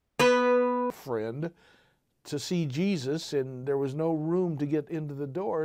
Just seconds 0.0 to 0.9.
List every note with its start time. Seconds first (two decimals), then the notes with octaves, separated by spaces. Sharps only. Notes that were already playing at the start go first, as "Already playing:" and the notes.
0.19 B3 B4